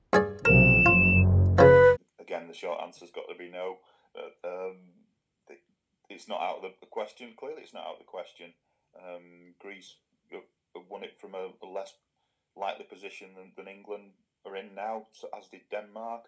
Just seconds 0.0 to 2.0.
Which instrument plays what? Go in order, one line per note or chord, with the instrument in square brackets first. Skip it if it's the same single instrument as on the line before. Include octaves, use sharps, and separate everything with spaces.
[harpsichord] G2 G#4 D5
[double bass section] B1 C3 F3 [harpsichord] A#4 [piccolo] E7
[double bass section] F#1 F#2 [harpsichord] F4
[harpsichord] C#3 F3 [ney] B4 [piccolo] B5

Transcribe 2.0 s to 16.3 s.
again, the short answer's got to be no. Uh, um, it's not out of the question. Clearly, it's not out of the question. Um, Greece won it from a, a less likely position than, than England are in now, as did Denmark.